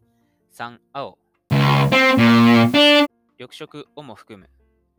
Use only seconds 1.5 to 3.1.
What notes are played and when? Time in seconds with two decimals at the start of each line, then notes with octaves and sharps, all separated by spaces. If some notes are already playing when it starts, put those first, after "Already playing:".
1.52 C#2
1.92 C4
2.18 A#2
2.74 D4